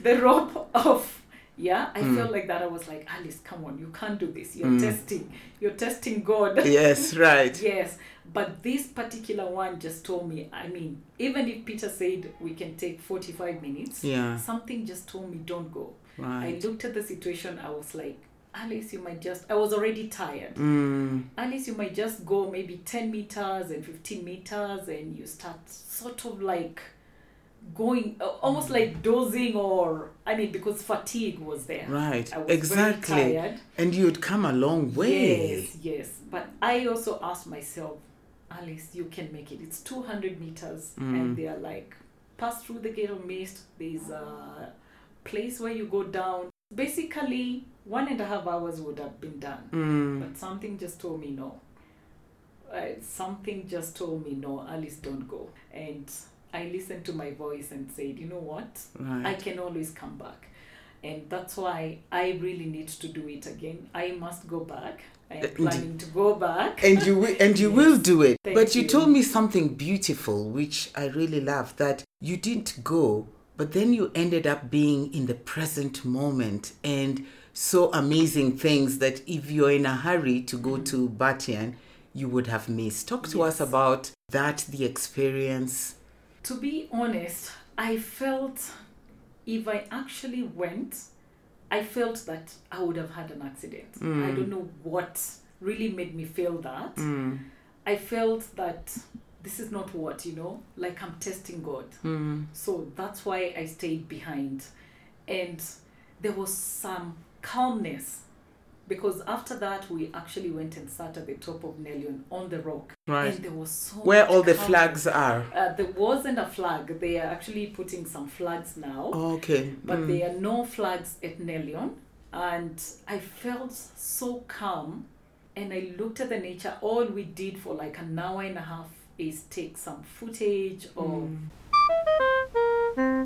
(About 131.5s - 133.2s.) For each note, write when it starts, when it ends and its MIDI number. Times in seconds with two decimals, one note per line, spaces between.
131.73 131.86 86
131.89 132.01 76
132.07 132.15 75
132.19 132.41 72
132.55 132.89 70
132.97 133.22 60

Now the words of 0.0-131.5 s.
the rope off. Yeah, I Mm. felt like that. I was like, Alice, come on, you can't do this. You're Mm. testing. You're testing God. yes, right. yes. But this particular one just told me, I mean, even if Peter said we can take 45 minutes, Yeah. something just told me, don't go. right. I looked at the situation, I was like, Alice, you might just, I was already tired. Mm. Alice, you might just go maybe 10 meters and 15 meters and you start sort of like going, uh, almost like dozing or, I mean, because fatigue was there. Right. I was Exactly. And you'd come a long way. Yes, yes. But I also asked myself, Alice, you can make it. It's 200 meters Mm. and they are like, pass through the gate of mist. There's a place where you go down. Basically, one and a half hours would have been done. Mm. But something just told me no. Uh, something just told me no, Alice, don't go. And I listened to my voice and said, you know what? I can always come back. And that's why I really need to do it again. I must go back. I am planning to go back. and you will, and you Yes. will do it. Thank but you, you. told me something beautiful, which I really love. That you didn't go, but then you ended up being in the present moment and so amazing things that if you're in a hurry to go mm-hmm. to Batian, you would have missed. Talk to us about that, the experience. To be honest, I felt if I actually went, I felt that I would have had an accident. Mm. I don't know what really made me feel that. Mm. I felt that this is not what, you know, like I'm testing God. Mm. So that's why I stayed behind. And there was some calmness because after that, we actually went and sat at the top of Nelion on the rock. Right. And there was so Where all the flags are. Uh, there wasn't a flag. They are actually putting some flags now, Okay. but Mm. there are no flags at Nelion. and I felt so calm. And I looked at the nature. All we did for like an hour and a half is take some footage of